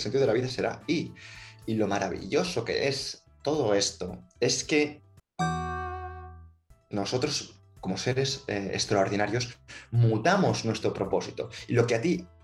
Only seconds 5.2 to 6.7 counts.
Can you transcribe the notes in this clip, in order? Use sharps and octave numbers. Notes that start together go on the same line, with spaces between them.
E2 F#4 F#5 D6 G6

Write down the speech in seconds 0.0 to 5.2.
el sentido de la vida será Y. Y lo maravilloso que es todo esto es que